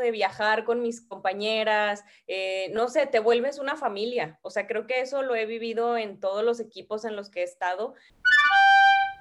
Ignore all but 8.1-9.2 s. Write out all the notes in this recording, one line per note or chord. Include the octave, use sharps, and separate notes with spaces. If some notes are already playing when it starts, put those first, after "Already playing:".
F#6
A6
D6
F#6
G5